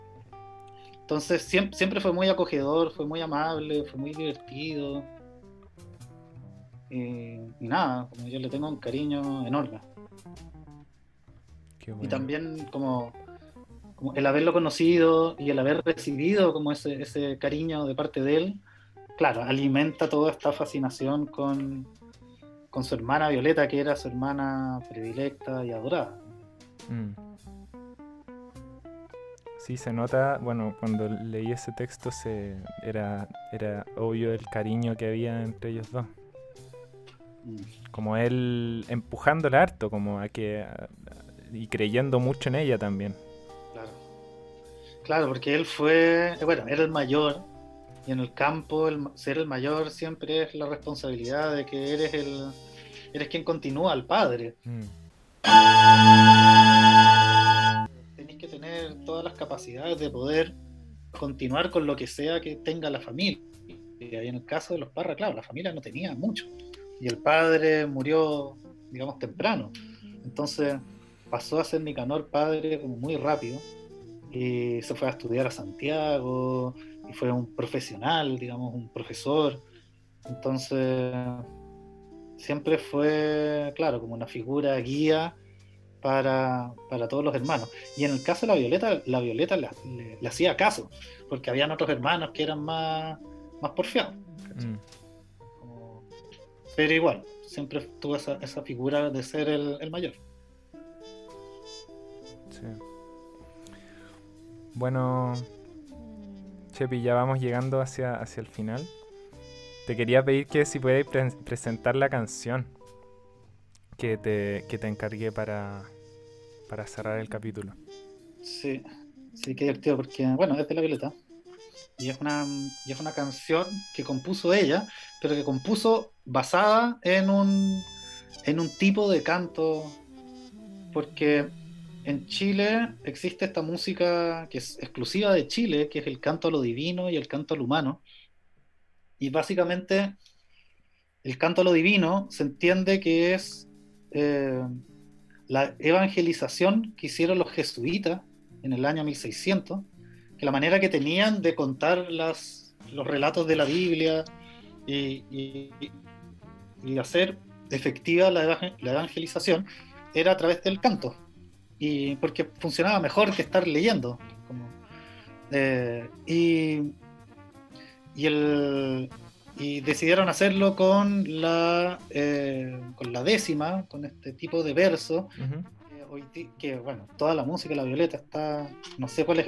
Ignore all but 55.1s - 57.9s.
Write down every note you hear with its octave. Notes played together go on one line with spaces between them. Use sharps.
A2 A5 F#6 G#6